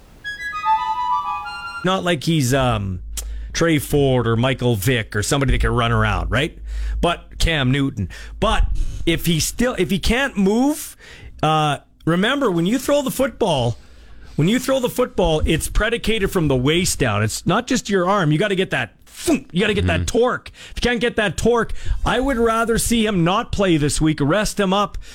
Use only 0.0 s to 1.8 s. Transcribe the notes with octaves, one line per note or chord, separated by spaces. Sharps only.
G#6
B6
D#6
A5
B5
B5
D6
G#5
F6
F6